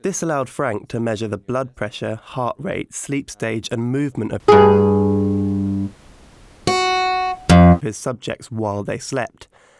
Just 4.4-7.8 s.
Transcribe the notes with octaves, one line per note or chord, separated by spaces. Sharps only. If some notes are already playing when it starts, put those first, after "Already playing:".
G2 G#4
F#4
F2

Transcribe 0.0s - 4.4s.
This allowed Frank to measure the blood pressure, heart rate, sleep stage, and movement of